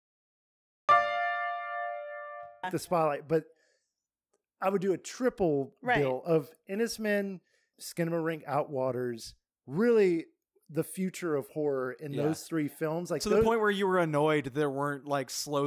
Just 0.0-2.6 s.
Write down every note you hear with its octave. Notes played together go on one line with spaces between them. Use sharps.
D5 F5 D6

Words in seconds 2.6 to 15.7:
take the spotlight but i would do a triple Right. bill of Enys Men, skinamarink outwaters really the future of horror in Yeah. those three films like to the point where you were annoyed there weren't like slow